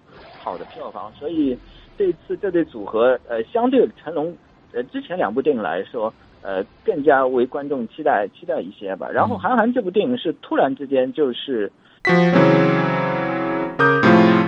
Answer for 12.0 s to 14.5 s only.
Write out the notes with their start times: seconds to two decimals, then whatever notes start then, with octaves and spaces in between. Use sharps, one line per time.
12.05 F3 F#4 B6
12.32 C#3 E3 F#3 G#3 C4 C#4
13.79 C#3 A#4 D6 D#6 G6
14.03 A2 C3 F3 G#3 A3 F4